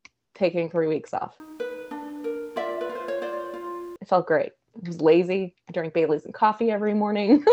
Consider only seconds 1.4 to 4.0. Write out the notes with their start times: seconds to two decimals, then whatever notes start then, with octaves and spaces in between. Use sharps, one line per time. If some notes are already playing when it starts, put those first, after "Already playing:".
Already playing: D#4
1.60 B4
1.91 D4
2.24 A#4
2.56 F4 D5 E5
2.81 B4
2.89 F4
2.95 C5
3.08 C#5
3.22 F4 C5 D5
3.53 F4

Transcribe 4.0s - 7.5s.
It felt great. I was lazy. I drank Bailey's and coffee every morning.